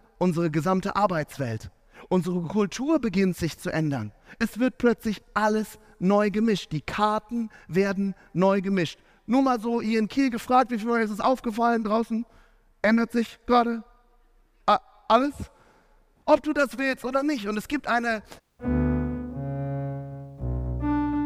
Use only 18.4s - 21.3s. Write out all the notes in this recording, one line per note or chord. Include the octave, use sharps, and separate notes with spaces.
D2 B3
C#3
B1
D4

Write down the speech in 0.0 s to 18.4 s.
unsere gesamte Arbeitswelt. Unsere Kultur beginnt sich zu ändern. Es wird plötzlich alles neu gemischt. Die Karten werden neu gemischt. Nur mal so in Kiel gefragt, wie viel ist es aufgefallen draußen? Ändert sich gerade alles? Ob du das willst oder nicht. Und es gibt eine,